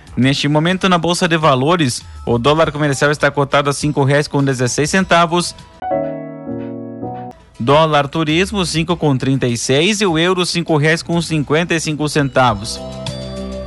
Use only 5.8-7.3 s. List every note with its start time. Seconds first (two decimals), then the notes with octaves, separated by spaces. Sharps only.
5.82 F#5
5.91 D#3 A#3 C#4 C#5 E5
6.46 A#2 A#3 C#4
7.02 B2 F#3 B3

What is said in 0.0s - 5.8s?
Neste momento, na Bolsa de Valores, o dólar comercial está cotado a cinco reais com 16 centavos,